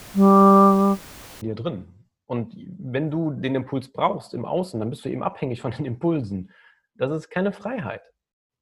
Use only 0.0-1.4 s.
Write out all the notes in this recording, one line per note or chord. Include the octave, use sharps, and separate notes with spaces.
G3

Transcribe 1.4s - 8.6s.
dir drin. Und wenn du den Impuls brauchst im Außen, dann bist du eben abhängig von den Impulsen. Das ist keine Freiheit.